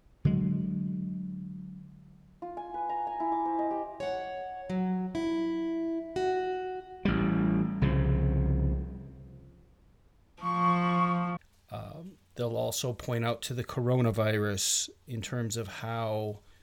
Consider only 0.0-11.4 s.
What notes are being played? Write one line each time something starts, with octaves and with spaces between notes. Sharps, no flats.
D3 F#3 G#3
F4
G#5
B4
A#5
G#5
E4
D6
C5
D#5
G4
C#5 F#5
F#3
E4
F#4
A1 G3
C2 C#3 F3
F3 C#6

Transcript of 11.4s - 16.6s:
um, they'll also point out to the coronavirus in terms of how